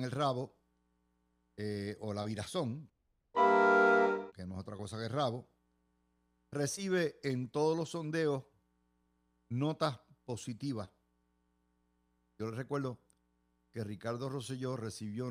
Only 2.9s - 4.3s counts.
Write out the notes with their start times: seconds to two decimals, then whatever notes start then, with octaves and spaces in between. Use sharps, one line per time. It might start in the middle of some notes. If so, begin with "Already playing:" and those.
3.37 G2 A#3 A#4 E5 B5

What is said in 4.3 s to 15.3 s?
que no es otra cosa que el rabo, recibe en todos los sondeos notas positivas. Yo les recuerdo que Ricardo Rosselló recibió